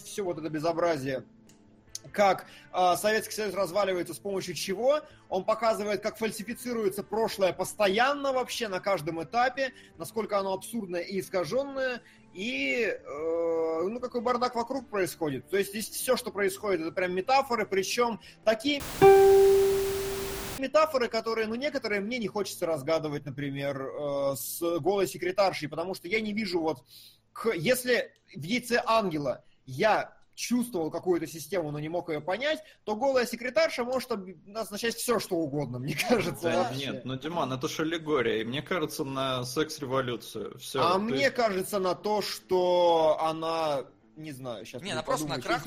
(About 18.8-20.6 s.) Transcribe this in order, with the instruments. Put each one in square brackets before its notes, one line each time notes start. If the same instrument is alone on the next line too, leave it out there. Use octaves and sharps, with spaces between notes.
[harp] G4